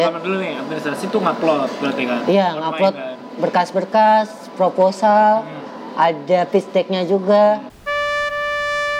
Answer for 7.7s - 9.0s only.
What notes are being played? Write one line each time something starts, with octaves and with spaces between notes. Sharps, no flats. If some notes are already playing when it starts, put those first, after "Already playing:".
D5
D5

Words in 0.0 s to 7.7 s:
ya. pertama dulu nih, administrasi tuh ngupload berarti kan? Iya, ngupload kan? berkas-berkas, proposal, Hmm. ada pitch deck-nya juga,